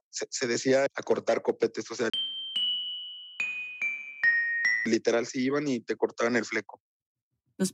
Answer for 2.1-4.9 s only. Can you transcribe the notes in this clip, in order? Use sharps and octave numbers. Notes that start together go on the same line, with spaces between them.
G7
F#7
D#7
D7
A#6
B6